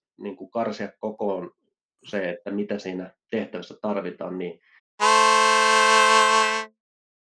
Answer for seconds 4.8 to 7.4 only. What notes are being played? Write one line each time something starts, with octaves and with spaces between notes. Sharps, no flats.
A3 C5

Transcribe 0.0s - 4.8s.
niin kuin karsia kokoon se, että mitä siinä tehtävässä tarvitaan, niin